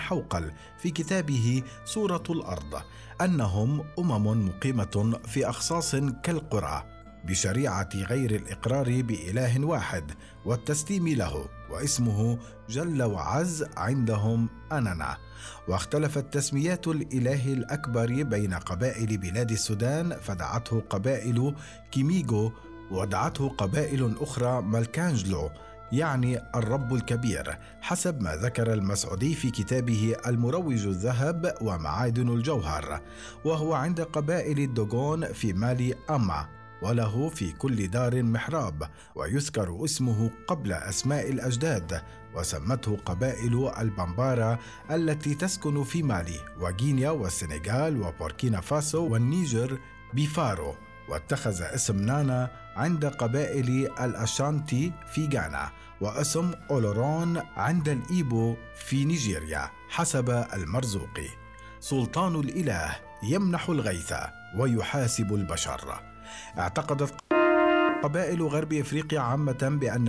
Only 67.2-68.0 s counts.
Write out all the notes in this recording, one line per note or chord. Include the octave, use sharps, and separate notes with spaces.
D#4 F4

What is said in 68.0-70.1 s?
قبائل غرب إفريقيا عامة بأن